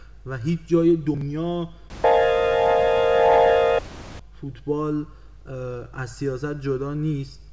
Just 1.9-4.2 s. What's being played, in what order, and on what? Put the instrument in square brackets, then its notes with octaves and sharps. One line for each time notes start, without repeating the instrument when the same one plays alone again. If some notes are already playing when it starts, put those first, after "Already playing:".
[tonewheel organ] A#4 C5 D#5 F5 G#5 A5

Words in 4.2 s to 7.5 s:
فوتبال از سیاست جدا نیست.